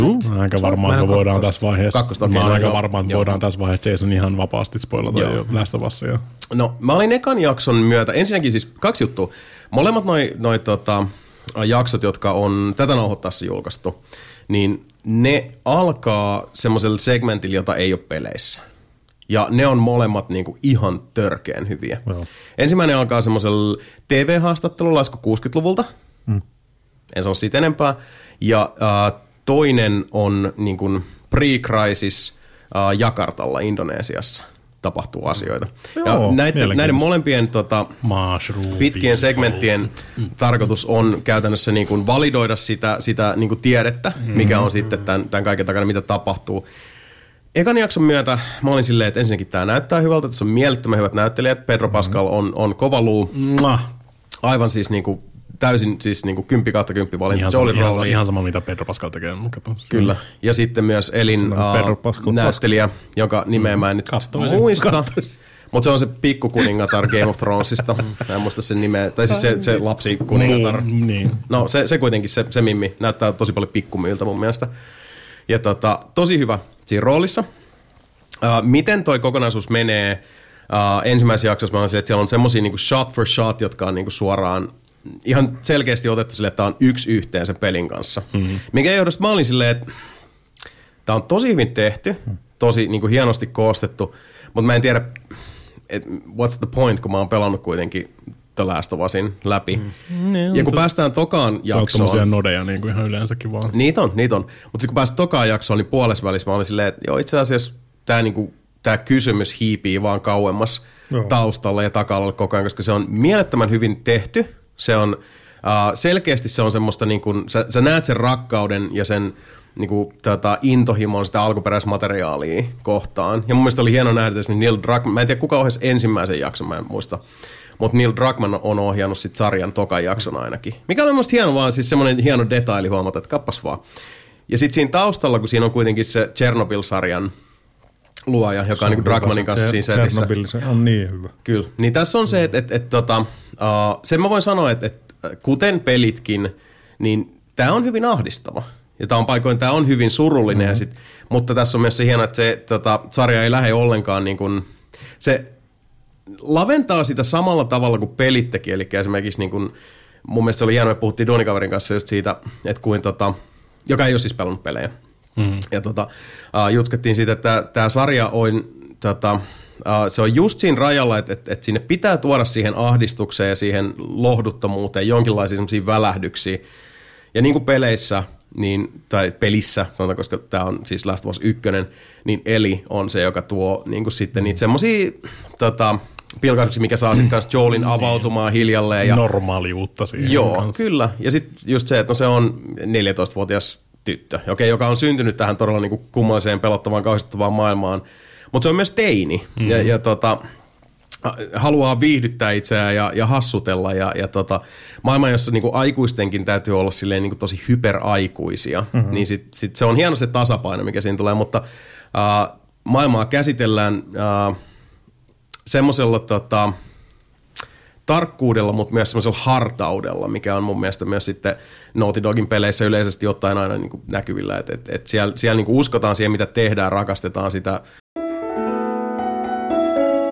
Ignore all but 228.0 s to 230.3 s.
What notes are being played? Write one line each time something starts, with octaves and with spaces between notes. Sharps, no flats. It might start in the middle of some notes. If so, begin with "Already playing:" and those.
E4
A4
F#4
A3 A4
B3 B4
F#4 F#5
F#4 F#5
E4 E5
C#4 C#5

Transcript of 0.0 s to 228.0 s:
Juu, aika varmaan, että voidaan kakkosta. tässä vaiheessa. Kakkosta, oon no aika joo, varmaan, että joo. voidaan tässä vaiheessa Jason ihan vapaasti spoilata Joo. jo Last of Usia. No, mä olin ekan jakson myötä, ensinnäkin siis kaksi juttua. Molemmat noi, noi tota, jaksot, jotka on tätä nauhoittaessa julkaistu, niin ne alkaa semmoisella segmentillä, jota ei ole peleissä. Ja ne on molemmat niinku ihan törkeän hyviä. Joo. Ensimmäinen alkaa semmoisella TV-haastattelulla, olisiko 60-luvulta. Mm. En sano siitä enempää. Ja äh, toinen on niin kuin pre-crisis äh, Jakartalla Indonesiassa tapahtuu asioita. Joo, ja näiden, näiden molempien tota, pitkien segmenttien tarkoitus on käytännössä niin kuin validoida sitä, sitä niin kuin tiedettä, mikä on sitten tämän, tämän kaiken takana, mitä tapahtuu. Ekan jakson myötä mä olin silleen, että ensinnäkin tämä näyttää hyvältä, tässä on mielettömän hyvät näyttelijät. Pedro Pascal on, on kova luu, aivan siis niin kuin, täysin siis niin kuin 10 kautta 10 valinta. Ihan, sama, Joelin ihan, ihan sama, mitä Pedro Pascal tekee. Kyllä. Ja sitten myös Elin Pascal uh, näyttelijä, jonka nimeä mä en nyt Kattoisin. muista. Mutta se on se pikkukuningatar Game of Thronesista. Mä en muista sen nimeä. Tai siis se, se lapsikuningatar. Niin, niin. No se, se kuitenkin, se, se Mimmi, näyttää tosi paljon pikkumyiltä mun mielestä. Ja tota, tosi hyvä siinä roolissa. Uh, miten toi kokonaisuus menee? Uh, ensimmäisessä jaksossa mä olen että siellä on semmosia niinku shot for shot, jotka on niinku suoraan ihan selkeästi otettu sille, että tämä on yksi yhteen sen pelin kanssa. Mm-hmm. Minkä johdosta mä olin silleen, että tämä on tosi hyvin tehty, tosi niinku hienosti koostettu, mutta mä en tiedä, et what's the point, kun mä oon pelannut kuitenkin The Last of Usin läpi. Mm. Ja kun päästään tokaan Tää on tommosia jaksoon, nodeja niin kuin ihan yleensäkin vaan. Niitä on, niitä on. Mutta kun pääsit tokaan jaksoon, niin puolessa välissä mä olin silleen, että joo, itse asiassa tämä niinku, tää kysymys hiipii vaan kauemmas Joo. taustalla ja takalla koko ajan, koska se on mielettömän hyvin tehty. Se on, uh, selkeästi se on semmoista, niin kuin, sä, sä näet sen rakkauden ja sen niin kuin, tota, intohimon sitä alkuperäismateriaalia kohtaan. Ja mun mielestä oli hieno nähdä, esimerkiksi Neil Druckmann, mä en tiedä kuka ohjasi ensimmäisen jakson, mä en muista, mutta Neil Druckmann on ohjannut sit sarjan tokan jakson ainakin. Mikä oli mielestä hieno vaan, siis semmoinen hieno detaili huomata, että kappas vaan. Ja sitten siinä taustalla, kun siinä on kuitenkin se Chernobyl-sarjan luoja, joka on niin Druckmannin kanssa siinä setissä. Chernobyl, se on niin hyvä. Kyllä. Niin tässä on se, että et, et, tota, uh, sen mä voin sanoa, että et, kuten pelitkin, niin tämä on hyvin ahdistava. Ja tämä on paikoin, tämä on hyvin surullinen, mm-hmm. ja sit, mutta tässä on myös se hieno, että se tota, sarja ei lähde ollenkaan niin kuin, se laventaa sitä samalla tavalla kuin pelit teki, eli esimerkiksi niin kuin, mun mielestä se oli hienoa, me puhuttiin Donikaverin kanssa just siitä, että kuin tota, joka ei ole siis pelannut pelejä. Mm. Ja tota, uh, jutskattiin siitä, että tämä sarja on, tota, uh, se on just siinä rajalla, että et, et sinne pitää tuoda siihen ahdistukseen ja siihen lohduttomuuteen jonkinlaisia semmoisia välähdyksiä. Ja niin kuin peleissä, niin, tai pelissä, sanotaan, koska tämä on siis Last of Us 1, niin Eli on se, joka tuo niin kuin sitten niitä semmoisia tota, pilkahduksia, mikä saa sitten kanssa Joelin avautumaan hiljalleen. Ja, Normaaliutta siihen Joo, kanssa. kyllä. Ja sitten just se, että no se on 14-vuotias tyttö, okei, joka on syntynyt tähän todella niin kummalliseen, pelottavaan, kauhistuttavaan maailmaan. Mutta se on myös teini. Mm. Ja, ja tota, haluaa viihdyttää itseään ja, ja hassutella. Ja, ja tota, maailma, jossa niinku aikuistenkin täytyy olla silleen niinku tosi hyperaikuisia, mm-hmm. niin sit, sit se on hieno se tasapaino, mikä siinä tulee. Mutta äh, maailmaa käsitellään äh, semmoisella tota, tarkkuudella, mutta myös semmoisella hartaudella, mikä on mun mielestä myös sitten Naughty Dogin peleissä yleisesti ottaen aina niin kuin näkyvillä. Että et, et siellä, siellä niin kuin uskotaan siihen, mitä tehdään, rakastetaan sitä